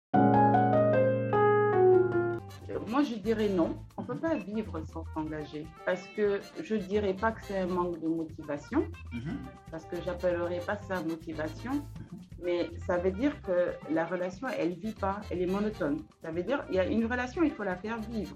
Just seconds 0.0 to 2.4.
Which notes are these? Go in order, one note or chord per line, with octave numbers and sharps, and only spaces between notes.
A#2 G#3 C#4 F#5
G#5
F#5
D#5
C5
G#4
F#4
F4
F4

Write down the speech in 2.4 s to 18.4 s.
Moi, je dirais non. On ne peut pas vivre sans s'engager. Parce que je ne dirais pas que c'est un manque de motivation. Mm-hmm. Parce que j'appellerais pas ça motivation. Mm-hmm. Mais ça veut dire que la relation, elle vit pas, elle est monotone. Ça veut dire, il y a une relation, il faut la faire vivre.